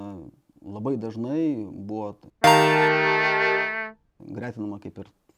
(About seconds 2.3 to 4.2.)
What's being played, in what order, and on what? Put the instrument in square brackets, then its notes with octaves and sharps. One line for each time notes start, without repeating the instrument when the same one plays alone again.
[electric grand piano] D#3 [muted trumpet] A3 [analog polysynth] G4 A#4 A5 [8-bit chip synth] F5 A#5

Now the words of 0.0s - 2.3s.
labai dažnai buvo